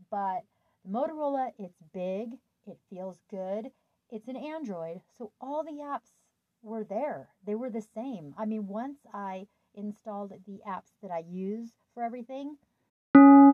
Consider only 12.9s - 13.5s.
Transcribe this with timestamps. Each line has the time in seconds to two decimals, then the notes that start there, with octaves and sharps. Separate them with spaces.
13.15 C#4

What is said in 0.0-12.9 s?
But the Motorola, it's big, it feels good, it's an Android, so all the apps were there. They were the same. I mean, once I installed the apps that I use for everything,